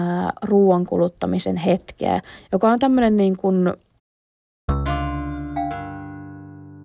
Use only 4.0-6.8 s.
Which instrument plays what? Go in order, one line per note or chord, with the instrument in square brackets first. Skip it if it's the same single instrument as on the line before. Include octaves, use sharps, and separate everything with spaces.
[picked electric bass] C#2 [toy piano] E6
[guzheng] D3 F4 [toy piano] D#5 F5 D6
[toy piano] D4 F5 G5
[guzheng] G2 [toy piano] A#4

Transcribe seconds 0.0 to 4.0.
ruoan kuluttamisen hetkeä, joka on tämmöinen niin kuin